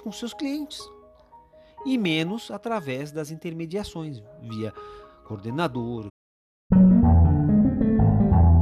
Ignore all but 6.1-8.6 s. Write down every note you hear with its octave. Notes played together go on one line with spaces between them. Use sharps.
F#3
A#3
E2
D3
G#3
C4
A3
G#1
G3
E2